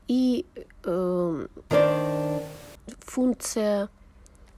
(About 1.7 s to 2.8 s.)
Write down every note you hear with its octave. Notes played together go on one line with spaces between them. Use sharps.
D#3 D4 C5 D5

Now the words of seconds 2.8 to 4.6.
функция